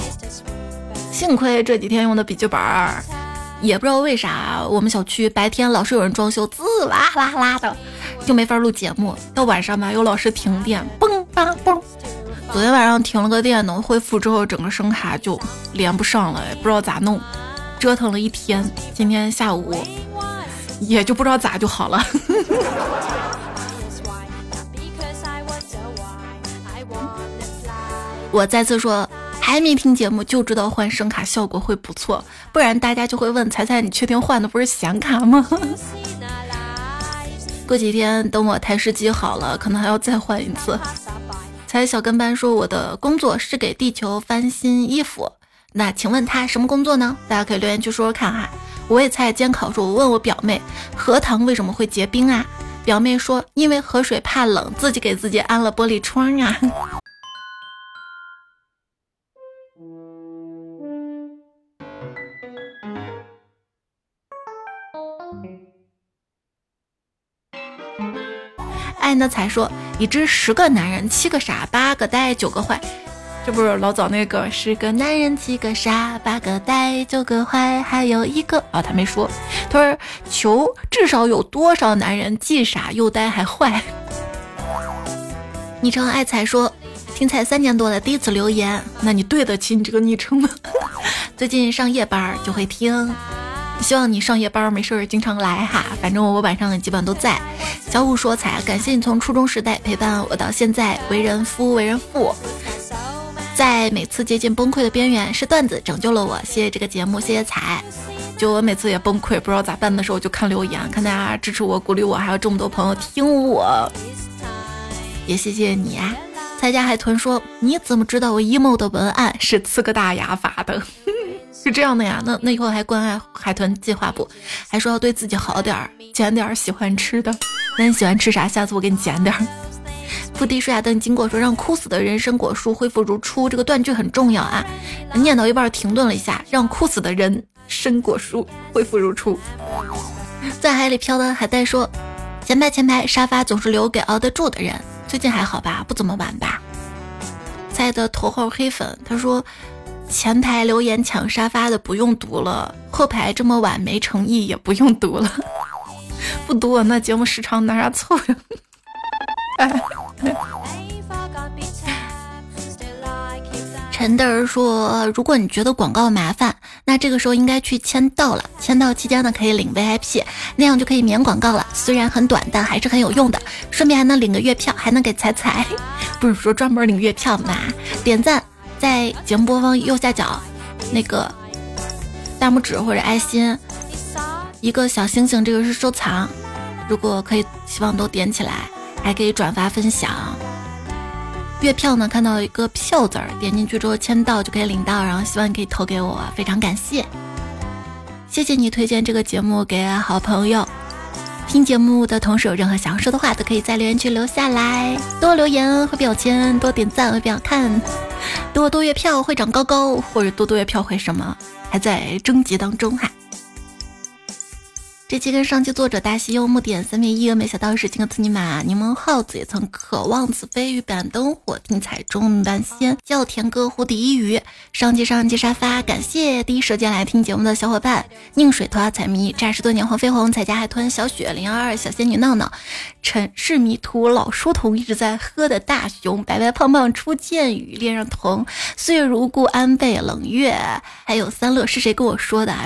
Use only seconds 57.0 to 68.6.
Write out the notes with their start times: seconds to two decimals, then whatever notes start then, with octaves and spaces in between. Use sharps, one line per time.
57.06 G#6
57.23 C6
57.35 F#6
57.62 G7
57.95 F6
59.36 C5
59.77 E3
60.79 D4
61.80 G1
62.01 B2
62.16 B6
62.43 B3
62.57 G#6
62.83 G#3
62.95 G#2
63.07 A#4
64.32 C#5
64.47 A4
64.67 G5
64.94 D#4
65.20 F4
65.32 G2
65.44 F#3
67.53 B3 C6 E6
67.78 D4 G4 A#4
67.99 G#3 A4
68.13 A3 C4 A4 C5 G#6